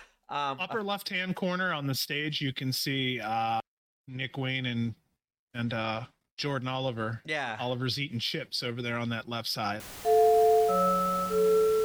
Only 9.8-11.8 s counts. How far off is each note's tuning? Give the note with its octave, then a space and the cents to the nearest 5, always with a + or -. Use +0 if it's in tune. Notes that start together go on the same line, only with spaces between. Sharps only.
A4 -5 F5 +0
F#3 -30 C#5 +0 E6 -15
A4 -10 E6 +35